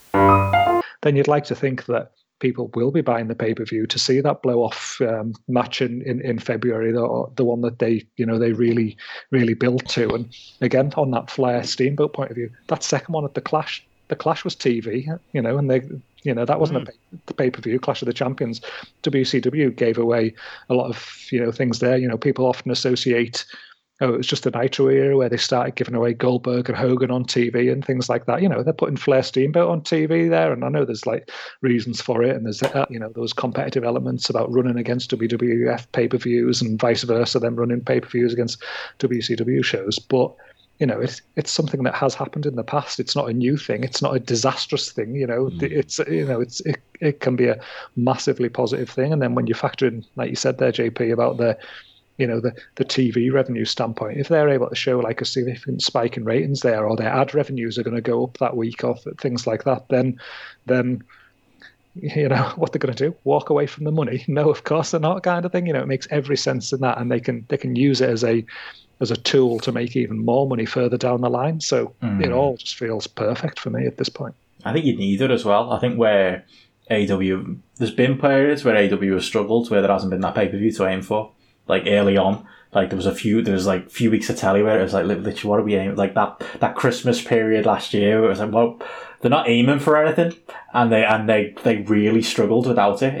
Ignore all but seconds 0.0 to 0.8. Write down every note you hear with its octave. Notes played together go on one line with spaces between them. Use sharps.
G2
D#6
F5
F4